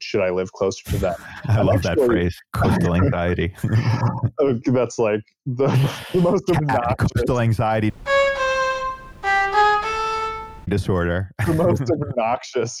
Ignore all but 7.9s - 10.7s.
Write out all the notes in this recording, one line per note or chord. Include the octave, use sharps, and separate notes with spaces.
C#5
C5
G4
G#4
A4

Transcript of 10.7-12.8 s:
disorder the most obnoxious